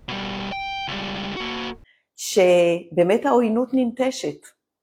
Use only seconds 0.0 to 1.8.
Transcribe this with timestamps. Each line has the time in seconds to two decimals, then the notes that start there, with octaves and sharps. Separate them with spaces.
0.08 B2 G3
0.52 G5
0.88 C#2 G3
1.37 A#3 F#4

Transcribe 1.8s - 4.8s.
שבאמת העוינות ננטשת.